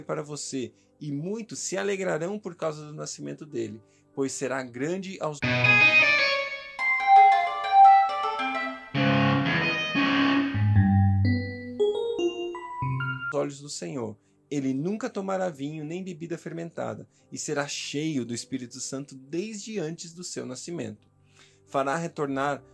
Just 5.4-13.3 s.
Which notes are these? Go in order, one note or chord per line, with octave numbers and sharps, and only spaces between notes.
B2
G#4
D#4
D5 D#5
C#5
C6
G5
G#4
F4
D5
G5
E5
D5
A4
C4
E5
G#2 C#3
E2
D#5
C#4 D#4
G#2
G2
B3
G#4
A#4
F4
B5
C3
F6